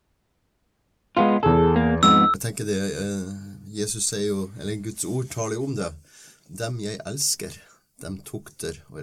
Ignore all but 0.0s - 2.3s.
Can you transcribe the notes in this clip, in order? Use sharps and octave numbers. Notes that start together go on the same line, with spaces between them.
G#3 B3 F4 F5
E2 G#4 A4
A#3
F2 G#2 B3 E6